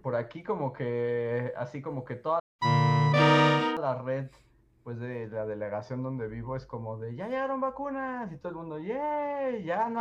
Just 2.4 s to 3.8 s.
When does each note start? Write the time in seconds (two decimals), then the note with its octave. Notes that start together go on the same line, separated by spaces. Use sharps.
2.62 A#2 D3 B5
3.14 B3 D#4 A#4 D5